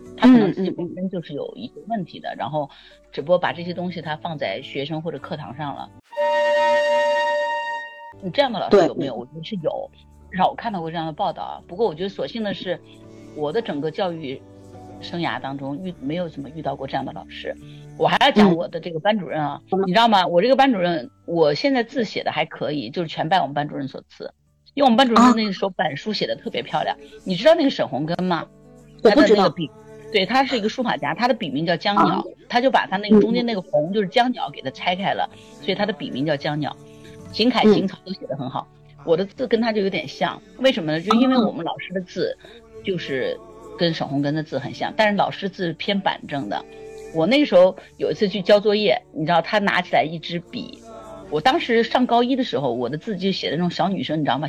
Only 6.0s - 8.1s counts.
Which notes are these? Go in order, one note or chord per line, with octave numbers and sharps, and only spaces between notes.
D5 A#5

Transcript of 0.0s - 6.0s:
他可能自己本身就是有一些问题的，然后只不过把这些东西他放在学生或者课堂上了。